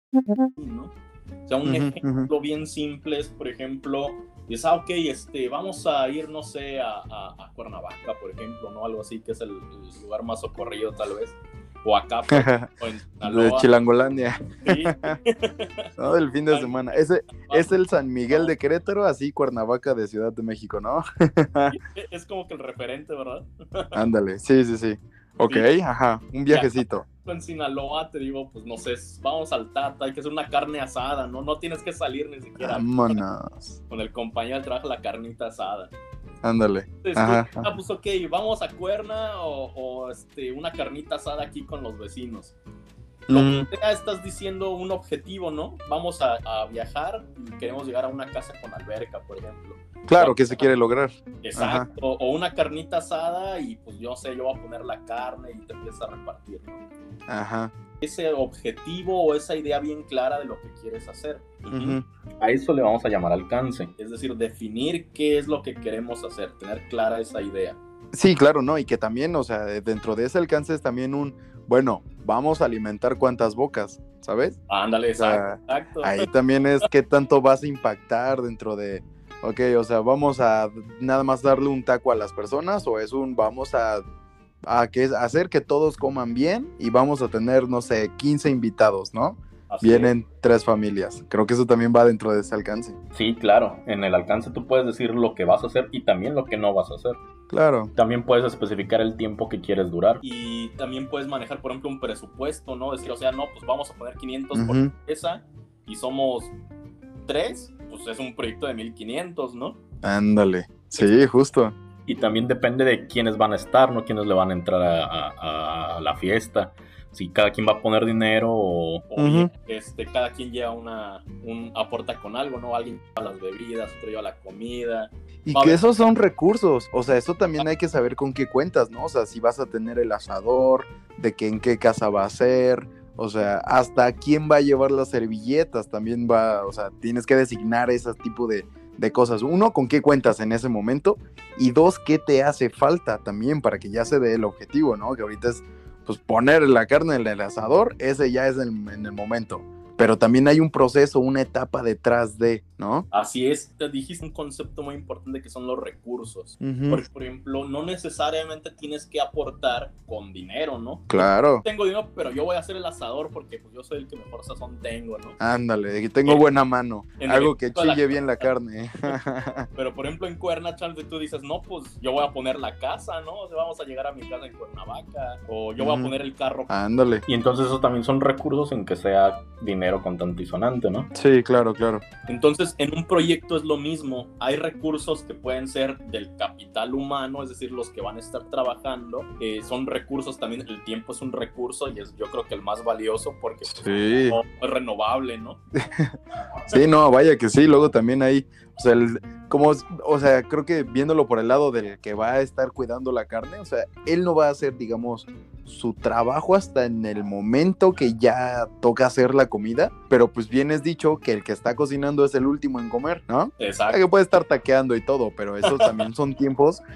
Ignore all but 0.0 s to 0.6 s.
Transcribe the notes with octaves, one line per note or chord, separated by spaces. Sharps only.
C4
G#3
C4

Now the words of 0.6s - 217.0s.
¿no? O sea, un ejemplo bien simple es, por ejemplo, dices, ah, ok, este, vamos a ir, no sé, a, a, Cuernavaca, por ejemplo, ¿no? Algo así, que es el, lugar más socorrido tal vez. O acá, o en De Chilangolandia. Sí. no, del fin de semana. Ese es el San Miguel de Querétaro, así Cuernavaca de Ciudad de México, ¿no? es como que el referente, ¿verdad? Ándale, sí, sí, sí. Ok, ajá, un viajecito en Sinaloa, te digo, pues no sé, vamos al Tata, hay que hacer una carne asada, ¿no? No tienes que salir ni siquiera. Vámonos. Con el compañero de trabajo la carnita asada. Ándale. ah, pues ok, vamos a Cuerna o, este, una carnita asada aquí con los vecinos. Lo que mm. sea, estás diciendo un objetivo, ¿no? Vamos a, a, viajar y queremos llegar a una casa con alberca, por ejemplo. Claro, que se quiere lograr. Exacto. O una carnita asada y pues yo sé, yo voy a poner la carne y te empiezas a repartir, ¿no? Ajá. Ese objetivo o esa idea bien clara de lo que quieres hacer. A eso le vamos a llamar alcance. Es decir, definir qué es lo que queremos hacer, tener clara esa idea. Sí, claro, ¿no? Y que también, o sea, dentro de ese alcance es también un, bueno, vamos a alimentar cuántas bocas, ¿sabes? Ándale, exacto. Ahí también es qué tanto vas a impactar dentro de, ok, o sea, vamos a nada más darle un taco a las personas o es un, vamos a a que hacer que todos coman bien y vamos a tener, no sé, 15 invitados, ¿no? Vienen tres familias. Creo que eso también va dentro de ese alcance. Sí, claro. En el alcance tú puedes decir lo que vas a hacer y también lo que no vas a hacer. Claro. También puedes especificar el tiempo que quieres durar. Y también puedes manejar, por ejemplo, un presupuesto, ¿no? Decir, o sea, no, pues vamos a poner 500 por empresa y somos tres, pues es un proyecto de 1500, ¿no? Ándale. Sí, justo y también depende de quiénes van a estar, ¿no? Quiénes le van a entrar a, la fiesta. Si cada quien va a poner dinero o, este, cada quien lleva una, un, aporta con algo, ¿no? Alguien lleva las bebidas, otro lleva la comida. Y que esos son recursos, o sea, eso también hay que saber con qué cuentas, ¿no? O sea, si vas a tener el asador, de que en qué casa va a ser, o sea, hasta quién va a llevar las servilletas, también va, o sea, tienes que designar ese tipo de, de cosas. Uno, con qué cuentas en ese momento. Y dos, qué te hace falta también para que ya se dé el objetivo, ¿no? Que ahorita es, pues, poner la carne en el asador, ese ya es en el momento pero también hay un proceso, una etapa detrás de, ¿no? Así es, te dijiste un concepto muy importante que son los recursos. Porque, por ejemplo, no necesariamente tienes que aportar con dinero, ¿no? Claro. tengo dinero, pero yo voy a hacer el asador porque pues, yo soy el que mejor sazón tengo, ¿no? Ándale, y tengo buena mano, algo que chille bien la carne. pero, por ejemplo, en Cuerna, Charles, tú dices, no, pues yo voy a poner la casa, ¿no? O sea, vamos a llegar a mi casa en Cuernavaca, o yo voy a poner el carro. Ándale. Y entonces eso también son recursos en que sea dinero con tanto disonante, ¿no? Sí, claro, claro. Entonces, en un proyecto es lo mismo. Hay recursos que pueden ser del capital humano, es decir, los que van a estar trabajando. Eh, son recursos también, el tiempo es un recurso y es yo creo que el más valioso porque pues, es renovable, ¿no? sí, no, vaya que sí. Luego también hay, o sea, el, como, o sea, creo que viéndolo por el lado del que va a estar cuidando la carne, o sea, él no va a hacer, digamos, su trabajo hasta en el momento que ya toca hacer la comida, pero pues bien es dicho que el que está cocinando es el último en comer, ¿no? Exacto. Que puede estar taqueando y todo, pero esos también son tiempos